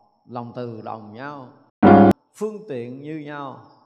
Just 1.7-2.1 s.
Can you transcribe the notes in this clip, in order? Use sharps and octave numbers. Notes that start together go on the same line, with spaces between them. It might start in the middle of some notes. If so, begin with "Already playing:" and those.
G#2 G3 C#4 F4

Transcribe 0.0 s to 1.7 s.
Lòng từ đồng nhau